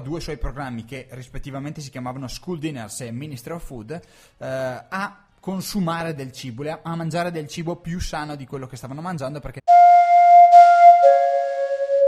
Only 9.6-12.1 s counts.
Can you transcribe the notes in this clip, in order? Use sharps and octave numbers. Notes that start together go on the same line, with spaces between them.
F5
F5
C#5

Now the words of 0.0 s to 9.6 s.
due suoi programmi che rispettivamente si chiamavano School Dinners e Ministry of Food eh, a consumare del cibo, a mangiare del cibo più sano di quello che stavano mangiando perché